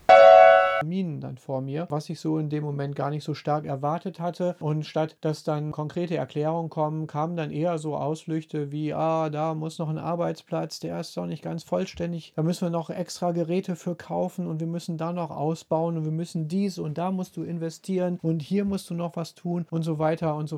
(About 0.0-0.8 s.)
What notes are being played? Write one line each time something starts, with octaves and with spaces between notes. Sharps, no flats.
C#5 E5 F#5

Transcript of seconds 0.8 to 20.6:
Minen dann vor mir, was ich so in dem Moment gar nicht so stark erwartet hatte. Und statt dass dann konkrete Erklärungen kommen, kamen dann eher so Ausflüchte wie, ah, da muss noch ein Arbeitsplatz, der ist doch nicht ganz vollständig, da müssen wir noch extra Geräte für kaufen und wir müssen da noch ausbauen und wir müssen dies und da musst du investieren und hier musst du noch was tun und so weiter und so